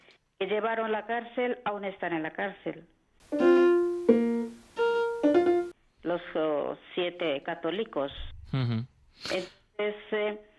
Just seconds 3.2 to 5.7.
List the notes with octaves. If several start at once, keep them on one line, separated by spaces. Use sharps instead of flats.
D4
C4 F4
A#3
A#4
D4
F4
F4